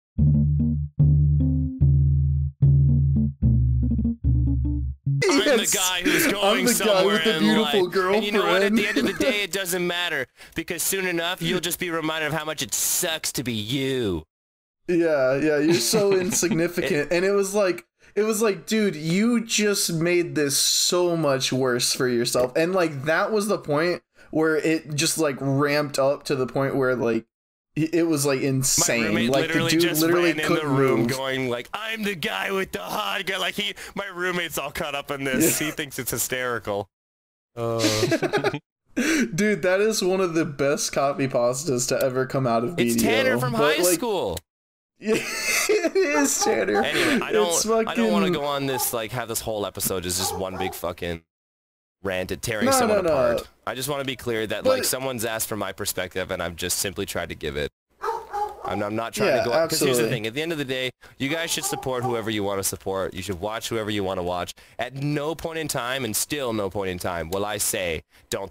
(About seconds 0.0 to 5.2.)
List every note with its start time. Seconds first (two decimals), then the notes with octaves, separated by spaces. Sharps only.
0.18 D#2 D3 A3
0.27 A#3
0.34 A3
0.60 A#3
0.99 D#2 D3 B3
1.40 C4
1.80 D#2 C#3
2.62 D#2 C#3
2.88 A#3
3.16 A3
3.42 C#2 B2 A3
3.83 B3
3.91 A#3
3.98 A3
4.04 A#3
4.24 C#2 B2 C#4
4.35 D4
4.47 C#4
4.65 D4
5.06 C#3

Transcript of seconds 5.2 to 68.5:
I'm the guy who's I'm going the guy somewhere with the beautiful life. girlfriend. And you know what? At the end of the day, it doesn't matter because soon enough, you'll just be reminded of how much it sucks to be you. Yeah, yeah, you're so insignificant. and it was like it was like, dude, you just made this so much worse for yourself. And like that was the point where it just like ramped up to the point where like it it was like insane. roommate Like the dude just literally ran in couldn't the room move. going like, I'm the guy with the hot guy. Like he, my roommate's all caught up in this. He thinks it's hysterical. Uh, Dude, that is one of the best copy pastas to ever come out of BDO. it's Tanner from But, high like, school. it is Tanner. Anyway, I don't. It's I don't want to go on this like have this whole episode as just one big fucking rant at tearing No, someone no, no. apart. I just want to be clear that But- like someone's asked for my perspective, and I've just simply tried to give it. I'm, I'm not trying Yeah, to go because here's the thing. At the end of the day, you guys should support whoever you want to support. You should watch whoever you want to watch. At no point in time, and still no point in time, will I say don't